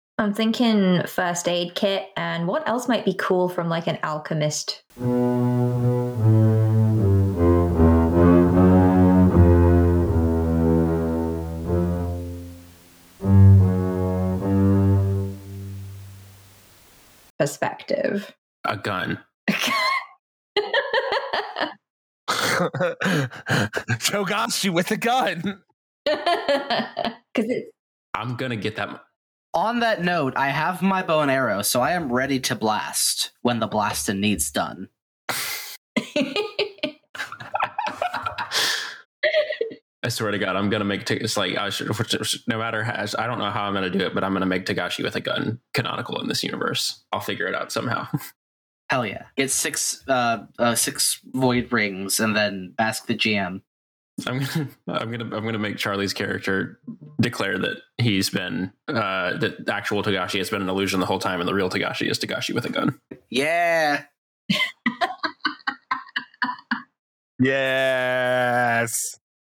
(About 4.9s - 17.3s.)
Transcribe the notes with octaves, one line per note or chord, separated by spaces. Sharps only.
B2
B2
A2
G2
F2
E2
F2
F#2
F2
E2
F2
G2
F#2
G2